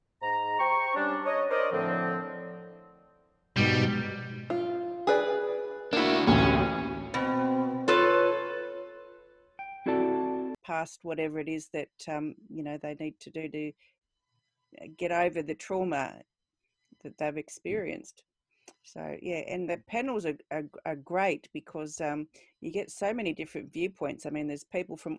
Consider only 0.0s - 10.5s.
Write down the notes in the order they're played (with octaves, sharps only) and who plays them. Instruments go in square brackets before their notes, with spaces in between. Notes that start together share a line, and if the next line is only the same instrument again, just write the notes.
[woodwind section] G#2 A#5
C5 G5 C#6
G3 C#4 D4
C#5 D#5
A#4 C5 D5 D#5
A2 D3 F3 C4
[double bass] G#2 B2 [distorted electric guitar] G3
[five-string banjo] F4
G#4 B4 D5
[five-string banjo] A#3 E4 [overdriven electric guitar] D4 F#4
[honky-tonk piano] A1 D2 A2 [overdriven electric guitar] C#4
[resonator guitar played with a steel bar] B2 [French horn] C4
[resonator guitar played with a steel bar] F4 A4 B4 [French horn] C#5
[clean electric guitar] G5
C4 E4 F#4 A4 D5 A5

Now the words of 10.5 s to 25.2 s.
past whatever it is that um, you know they need to do to uh, get over the trauma that they've mm. experienced. So yeah, and the panels are, are, are great because um, you get so many different viewpoints. I mean, there's people from